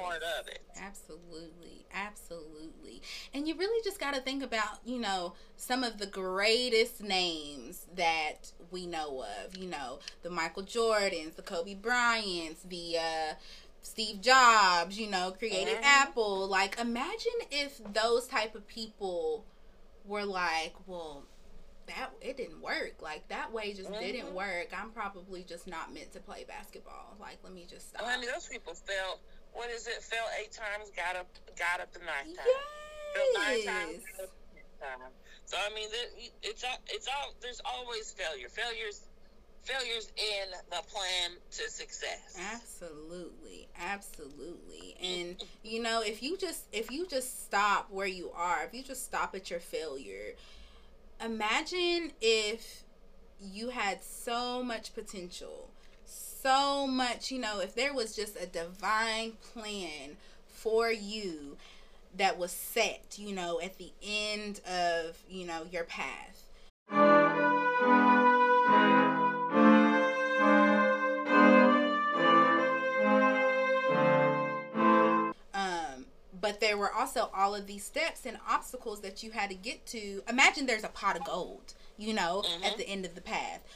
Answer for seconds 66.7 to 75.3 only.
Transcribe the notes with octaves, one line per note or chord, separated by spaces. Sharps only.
E3 G#3 D4 D5
B4
G#3 B3 D4
E3 G#3 C4
F3 A3 D4 C5
G#3 D4
G#3 B3 D4 C5
D5
E3 A3 C4 D5
C5
G#3 C4
D3 F3 A3 C4
E3 A3 C4 C5